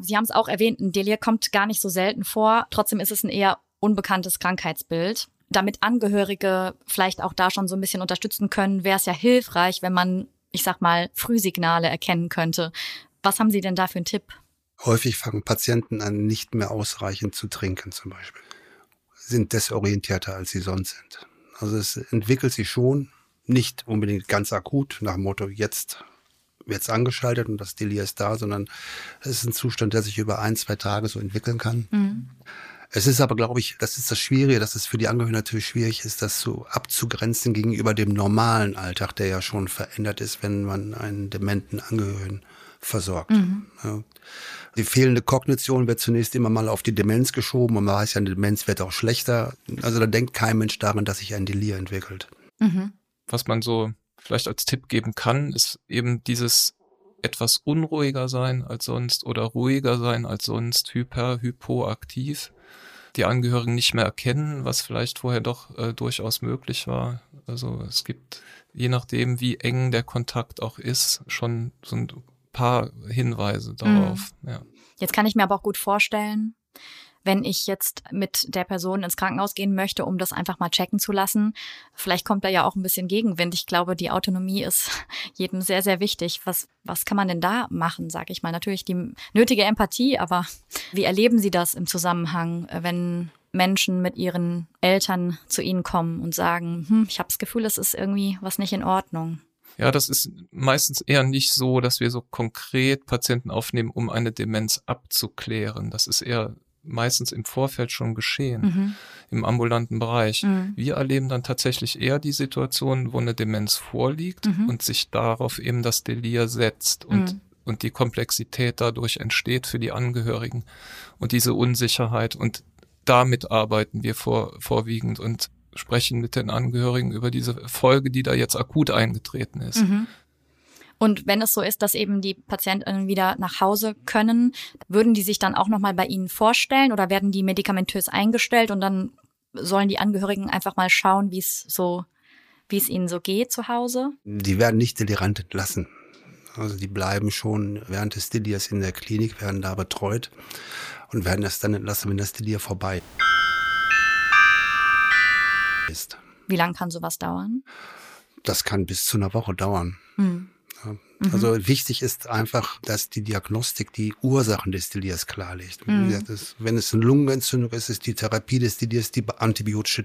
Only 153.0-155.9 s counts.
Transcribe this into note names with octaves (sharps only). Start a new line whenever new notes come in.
E6 F6 G6 C7
A6 D#7 E7
D6 D#6 G6 G#6 D7
D#6 F#6 A6 B6 D7 G7